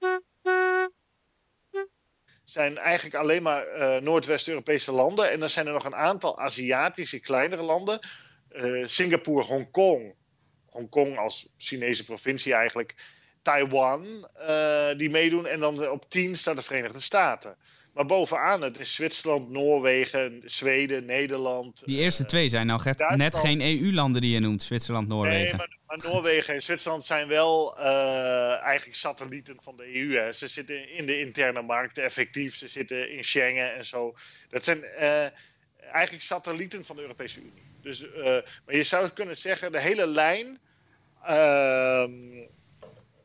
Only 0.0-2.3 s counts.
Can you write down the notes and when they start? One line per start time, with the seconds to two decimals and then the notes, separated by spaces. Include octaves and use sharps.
0.02 F#4
0.45 F#4
1.74 G4